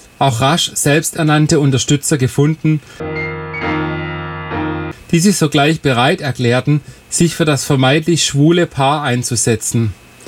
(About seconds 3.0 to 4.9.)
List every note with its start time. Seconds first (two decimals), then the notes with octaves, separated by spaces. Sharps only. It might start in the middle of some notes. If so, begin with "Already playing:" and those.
Already playing: F2 D#3 A#3
3.16 C7
3.54 C#7
3.61 F2 D#3 A#3 C7
4.51 F2 D#3 A#3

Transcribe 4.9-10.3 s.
die sich sogleich bereit erklärten, sich für das vermeintlich schwule Paar einzusetzen.